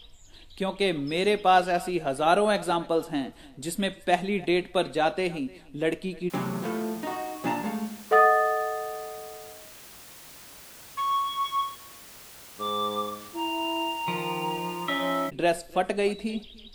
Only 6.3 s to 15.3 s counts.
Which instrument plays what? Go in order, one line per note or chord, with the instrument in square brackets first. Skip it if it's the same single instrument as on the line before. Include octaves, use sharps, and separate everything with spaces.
[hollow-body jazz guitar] E2 A2 C3 F#3 C4
A2 F3 A3
D#4 F#4
A#2 F3 D4 F#4 A5 A#5
G#3 A3 F5
[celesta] A4 D#5 F#5 D#6 A6
[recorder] C#6
[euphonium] G#2 [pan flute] D6
[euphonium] E4 [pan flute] A#5
[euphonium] D#3 [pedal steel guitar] F3
[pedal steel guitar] F3 D#4 E5 [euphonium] C#4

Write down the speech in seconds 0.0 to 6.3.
क्योंकि मेरे पास ऐसी हज़ारों एग्जाम्पल्स हैं जिसमें पहली डेट पर जाते ही लड़की की